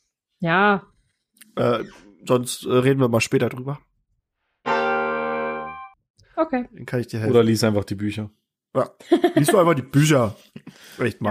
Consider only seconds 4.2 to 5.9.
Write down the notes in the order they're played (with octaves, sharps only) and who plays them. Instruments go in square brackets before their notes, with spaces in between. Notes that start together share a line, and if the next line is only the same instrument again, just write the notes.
[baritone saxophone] D#2 [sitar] F4 G4 A4 [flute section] G5 C6 D6